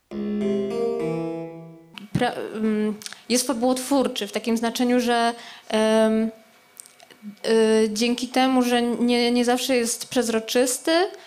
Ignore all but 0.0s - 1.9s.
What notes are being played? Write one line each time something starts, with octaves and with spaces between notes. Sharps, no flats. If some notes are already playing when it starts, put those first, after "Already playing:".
C#2
C3
A#3
E3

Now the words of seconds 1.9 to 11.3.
pra, ym, jest fabułotwórczy w takim znaczeniu, że y, dzięki temu, że nie, nie zawsze jest przezroczysty,